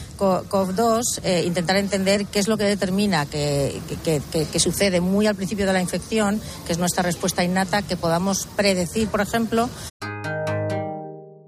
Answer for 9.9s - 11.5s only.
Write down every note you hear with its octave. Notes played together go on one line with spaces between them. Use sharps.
G#2 G#4
D#3
G#2
G3